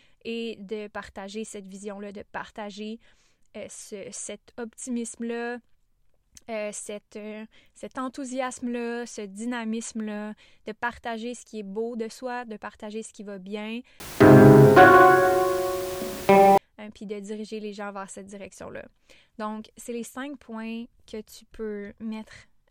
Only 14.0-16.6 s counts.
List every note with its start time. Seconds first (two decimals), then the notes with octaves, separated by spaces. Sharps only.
14.20 C#2 G#2 C3
14.76 F4 F#4 C#5 F#5
16.29 G3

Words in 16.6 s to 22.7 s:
euh, puis de diriger les gens vers cette direction-là. Donc, c'est les cinq points que tu peux mettre,